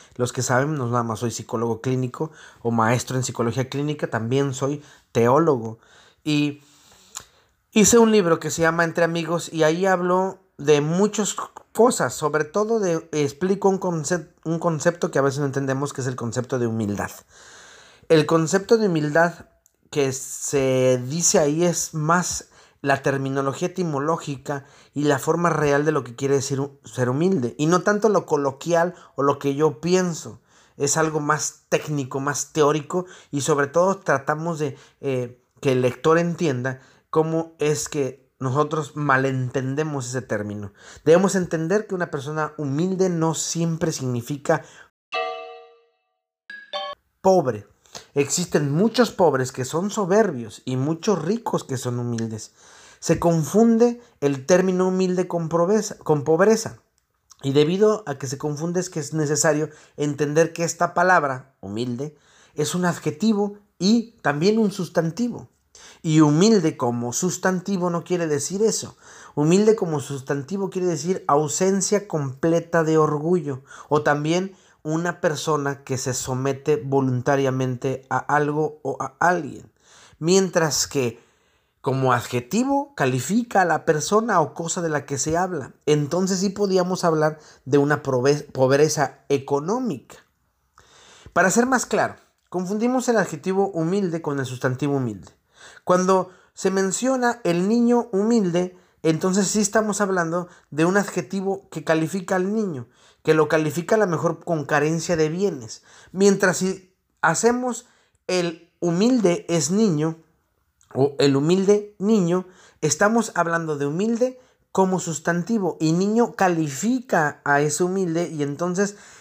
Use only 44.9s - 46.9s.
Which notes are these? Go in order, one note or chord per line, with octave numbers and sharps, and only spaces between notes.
A#4 E5 F#5 D6 E7 F7
G#6
D5 G5 C#6 G7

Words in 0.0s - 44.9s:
Los que saben, no nada más soy psicólogo clínico o maestro en psicología clínica, también soy teólogo. Y hice un libro que se llama Entre amigos y ahí hablo de muchas cosas, sobre todo de, explico un, un concepto que a veces no entendemos, que es el concepto de humildad. El concepto de humildad que se dice ahí es más la terminología etimológica y la forma real de lo que quiere decir ser humilde, y no tanto lo coloquial o lo que yo pienso. Es algo más técnico, más teórico, y sobre todo tratamos de eh, que el lector entienda cómo es que nosotros malentendemos ese término. Debemos entender que una persona humilde no siempre significa